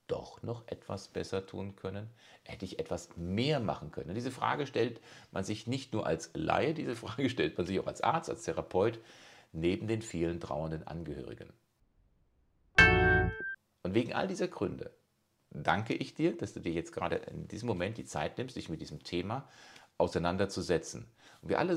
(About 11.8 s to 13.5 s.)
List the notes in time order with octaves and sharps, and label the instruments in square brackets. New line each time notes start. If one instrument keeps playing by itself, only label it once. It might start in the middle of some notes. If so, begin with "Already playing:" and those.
[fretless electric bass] A1 F2 [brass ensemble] D#4 F4 F#4 [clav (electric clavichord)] A4 [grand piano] G6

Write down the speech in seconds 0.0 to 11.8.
doch noch etwas besser tun können? Hätte ich etwas mehr machen können? Diese Frage stellt man sich nicht nur als Laie, diese Frage stellt man sich auch als Arzt, als Therapeut, neben den vielen trauernden Angehörigen.